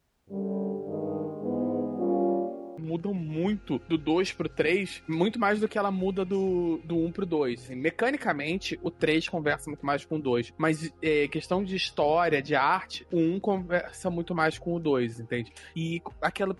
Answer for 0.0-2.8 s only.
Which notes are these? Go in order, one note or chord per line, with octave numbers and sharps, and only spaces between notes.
F#2 D3 G3
G2 D#3 G#3
G#2 E3 G#3 B3
G3 A#3 C#4 F4